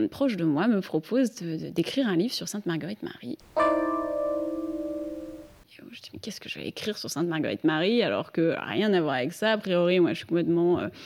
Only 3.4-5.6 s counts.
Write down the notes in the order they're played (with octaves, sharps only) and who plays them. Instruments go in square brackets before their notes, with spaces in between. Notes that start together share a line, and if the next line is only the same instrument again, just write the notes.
[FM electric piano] D#4 E4 C5 D5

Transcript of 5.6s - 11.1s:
Et je dis mais qu'est-ce que je vais écrire sur Sainte Marguerite Marie alors que rien à voir avec ça. A priori, moi je suis complètement